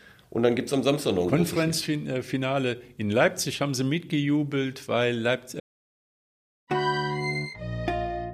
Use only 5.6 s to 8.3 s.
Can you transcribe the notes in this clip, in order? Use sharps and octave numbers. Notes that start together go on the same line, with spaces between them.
D2 F#4 B5 G6
C7
A#1 D#5
F4